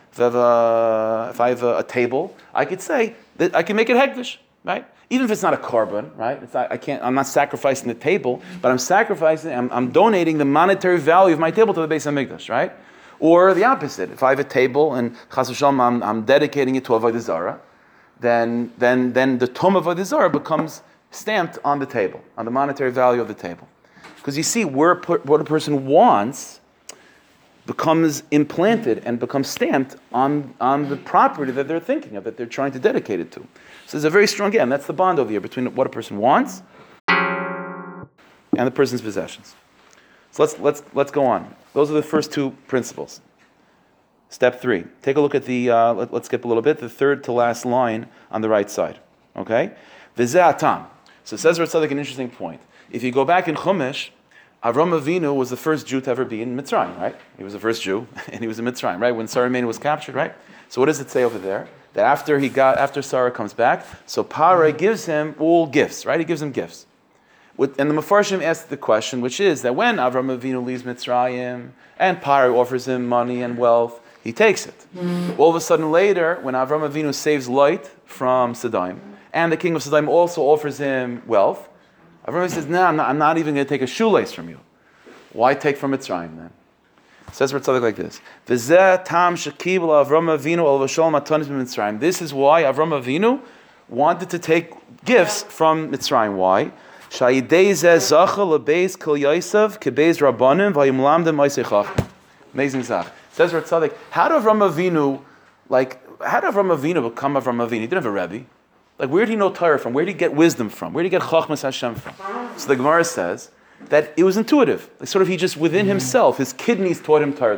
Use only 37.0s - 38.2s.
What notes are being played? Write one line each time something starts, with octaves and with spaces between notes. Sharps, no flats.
F3 F#3 C#4 G4 G#4